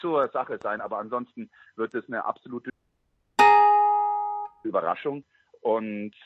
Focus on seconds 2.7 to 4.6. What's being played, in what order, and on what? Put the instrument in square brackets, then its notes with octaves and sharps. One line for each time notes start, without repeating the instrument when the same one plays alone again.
[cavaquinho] G#4 A#5